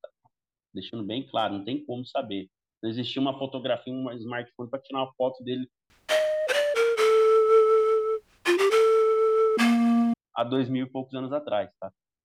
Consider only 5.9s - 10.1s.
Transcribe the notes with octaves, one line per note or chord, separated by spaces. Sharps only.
D#5
C5
D5
A#4
A4
F4
G4
A4
A#3